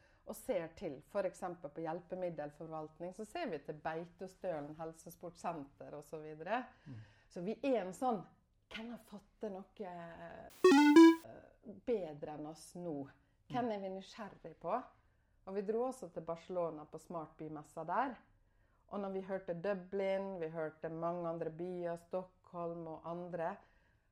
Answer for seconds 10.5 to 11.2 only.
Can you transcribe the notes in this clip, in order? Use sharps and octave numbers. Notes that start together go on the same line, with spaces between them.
F#4
C#4
D4
E4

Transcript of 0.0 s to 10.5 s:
Og ser til f.eks. på hjelpemiddelforvaltning, så ser vi til Beitostølen helsesportsenter osv. Så, videre. mm. så vi er en sånn Hvem har fått til noe